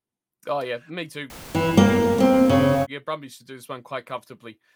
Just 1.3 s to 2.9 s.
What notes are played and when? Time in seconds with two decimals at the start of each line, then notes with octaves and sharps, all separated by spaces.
1.55 E3
1.77 A#3
2.20 C4
2.49 C#3